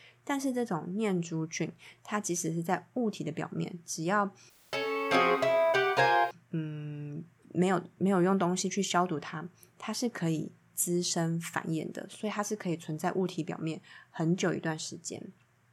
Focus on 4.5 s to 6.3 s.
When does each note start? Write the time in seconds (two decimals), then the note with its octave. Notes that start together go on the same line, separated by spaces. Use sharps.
4.73 C#4 A4
5.11 F3 C4 F#4 G#4
5.42 E4
5.74 G4 F#5
5.97 F4 A#4 C5 G#5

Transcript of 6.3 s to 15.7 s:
嗯没有没有用东西去消毒它，它是可以滋生繁衍的，所以它是可以存在物体表面很久一段时间。